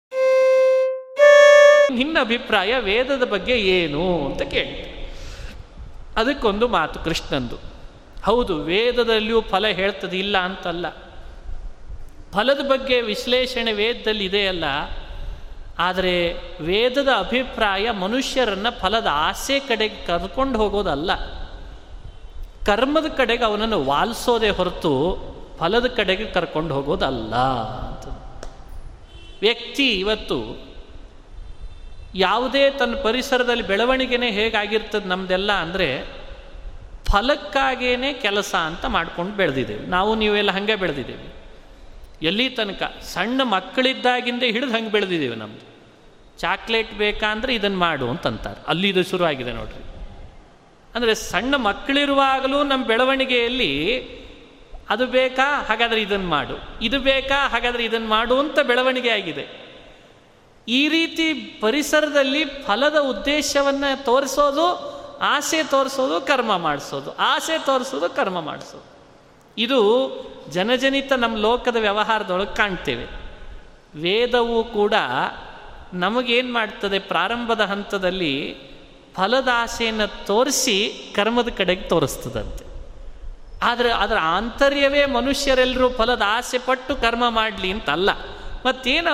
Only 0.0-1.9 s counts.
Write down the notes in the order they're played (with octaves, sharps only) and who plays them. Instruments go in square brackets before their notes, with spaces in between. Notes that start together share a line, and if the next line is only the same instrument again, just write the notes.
[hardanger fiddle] C5
[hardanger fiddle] C#5 [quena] D5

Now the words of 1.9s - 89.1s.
ನಿನ್ನ ಅಭಿಪ್ರಾಯ ವೇದದ ಬಗ್ಗೆ ಏನು ಅಂತ ಕೇಳಿ. ಅದಕ್ಕೊಂದು ಮಾತು ಕೃಷ್ಣಂದು. ಹೌದು, ವೇದದಲ್ಲಿಯೂ ಫಲ ಹೇಳ್ತದೆ ಇಲ್ಲ ಅಂತಲ್ಲ. ಫಲದ ಬಗ್ಗೆ ವಿಶ್ಲೇಷಣೆ ವೇದದಲ್ಲಿ ಇದೆಯಲ್ಲ ಆದರೆ ವೇದದ ಅಭಿಪ್ರಾಯ ಮನುಷ್ಯರನ್ನು ಫಲದ ಆಸೆ ಕಡೆಗೆ ಕರ್ಕೊಂಡು ಹೋಗೋದಲ್ಲ. ಕರ್ಮದ ಕಡೆಗೆ ಅವನನ್ನು ವಾಲಿಸೋದೇ ಹೊರತು ಫಲದ ಕಡೆಗೆ ಕರ್ಕೊಂಡು ಹೋಗೋದಲ್ಲ ಅಂತ. ವ್ಯಕ್ತಿ ಇವತ್ತು ಯಾವುದೇ ತನ್ನ ಪರಿಸರದಲ್ಲಿ ಬೆಳವಣಿಗೆನೇ ಹೇಗಾಗಿರ್ತದೆ ನಮ್ಮದೆಲ್ಲ ಅಂದರೆ ಫಲಕ್ಕಾಗೇನೆ ಕೆಲಸ ಅಂತ ಮಾಡ್ಕೊಂಡು ಬೆಳೆದಿದ್ದೇವೆ. ನಾವು ನೀವೆಲ್ಲ ಹಾಗೆ ಬೆಳೆದಿದ್ದೇವೆ. ಎಲ್ಲಿ ತನಕ ಸಣ್ಣ ಮಕ್ಕಳಿದ್ದಾಗಿಂದ ಹಿಡಿದು ಹಂಗೆ ಬೆಳೆದಿದ್ದೀವಿ ನಮ್ಮದು ಚಾಕ್ಲೇಟ್ ಬೇಕಾ ಅಂದರೆ ಇದನ್ನು ಮಾಡು ಅಂತಂತಾರೆ. ಅಲ್ಲಿ ಇದು ಶುರುವಾಗಿದೆ ನೋಡ್ರಿ. ಅಂದರೆ ಸಣ್ಣ ಮಕ್ಕಳಿರುವಾಗಲೂ ನಮ್ಮ ಬೆಳವಣಿಗೆಯಲ್ಲಿ ಅದು ಬೇಕಾ? ಹಾಗಾದರೆ ಇದನ್ನು ಮಾಡು. ಇದು ಬೇಕಾ? ಹಾಗಾದರೆ ಇದನ್ನು ಮಾಡು ಅಂತ ಬೆಳವಣಿಗೆ ಆಗಿದೆ. ಈ ರೀತಿ ಪರಿಸರದಲ್ಲಿ ಫಲದ ಉದ್ದೇಶವನ್ನು ತೋರಿಸೋದು, ಆಸೆ ತೋರಿಸೋದು, ಕರ್ಮ ಮಾಡಿಸೋದು. ಆಸೆ ತೋರಿಸೋದು, ಕರ್ಮ ಮಾಡಿಸೋದು. ಇದು ಜನಜನಿತ ನಮ್ಮ ಲೋಕದ ವ್ಯವಹಾರದೊಳಗೆ ಕಾಣ್ತೇವೆ. ವೇದವು ಕೂಡ ನಮಗೇನು ಮಾಡ್ತದೆ? ಪ್ರಾರಂಭದ ಹಂತದಲ್ಲಿ ಫಲದಾಸೆಯನ್ನು ತೋರಿಸಿ ಕರ್ಮದ ಕಡೆಗೆ ತೋರಿಸ್ತದಂತೆ. ಆದರೆ ಅದರ ಆಂತರ್ಯವೇ ಮನುಷ್ಯರೆಲ್ಲರೂ ಫಲದ ಆಸೆ ಪಟ್ಟು ಕರ್ಮ ಮಾಡಲಿ ಅಂತಲ್ಲ. ಮತ್ತೇನು